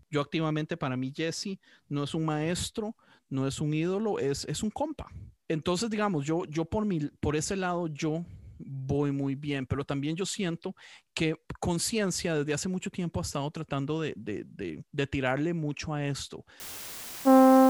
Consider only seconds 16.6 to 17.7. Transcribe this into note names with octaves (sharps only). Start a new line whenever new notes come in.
C4